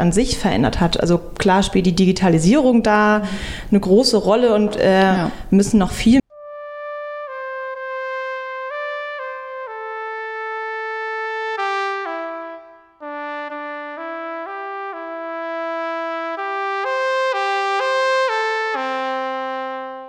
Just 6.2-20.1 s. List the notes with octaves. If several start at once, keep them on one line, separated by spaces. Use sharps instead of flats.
D5
C5
C5
D5
C5
A4
G4
E4
D4
D4
E4
G4
E4
G4
C5
G4
C5
A4
C4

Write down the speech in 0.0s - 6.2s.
an sich verändert hat. Also klar spielt die Digitalisierung da eine große Rolle und äh, ja. müssen noch viel